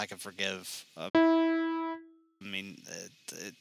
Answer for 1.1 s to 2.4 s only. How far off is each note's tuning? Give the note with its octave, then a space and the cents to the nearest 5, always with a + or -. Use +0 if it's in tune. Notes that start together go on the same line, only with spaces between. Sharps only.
E4 -15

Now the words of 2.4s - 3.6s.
mean, it, it,